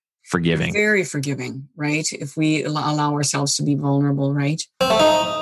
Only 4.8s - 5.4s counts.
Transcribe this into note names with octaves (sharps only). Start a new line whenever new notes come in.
C4
A3
D#4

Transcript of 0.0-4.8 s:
forgiving, very forgiving, right? If we allow ourselves to be vulnerable, right?